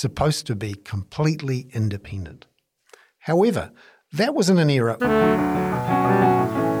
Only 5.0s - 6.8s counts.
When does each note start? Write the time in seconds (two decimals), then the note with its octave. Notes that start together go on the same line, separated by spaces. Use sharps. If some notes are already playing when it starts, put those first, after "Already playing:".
5.01 B3
5.04 D2 A3
5.21 D3 F#3
5.39 D2
5.55 D3 F#3
5.72 B2
5.88 F#3 C#4 F#4
6.05 B2 G3
6.22 F#3 C#4 F#4
6.38 A2
6.55 E3 A3 C#4